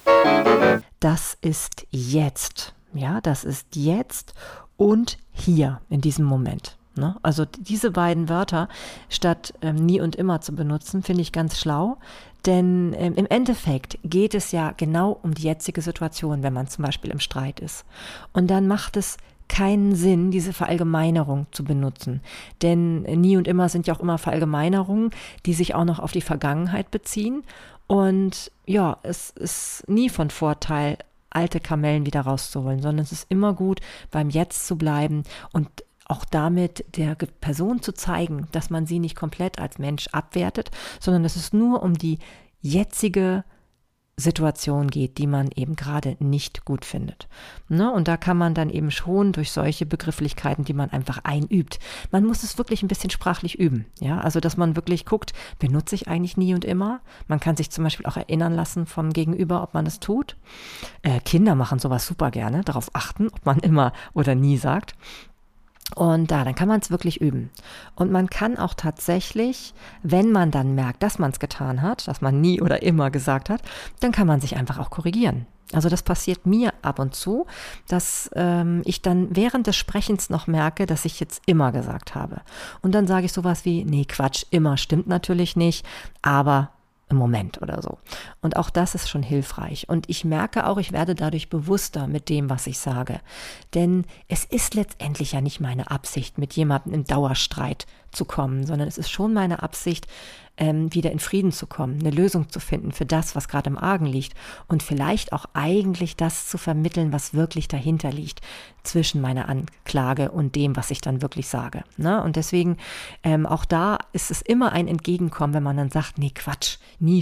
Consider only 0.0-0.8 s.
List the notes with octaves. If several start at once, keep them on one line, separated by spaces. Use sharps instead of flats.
E4 A#4 C#5
D3 G#3 C#4 E4
A#2 G#3 C#4 A4
F#2 A2 E3 A3 D5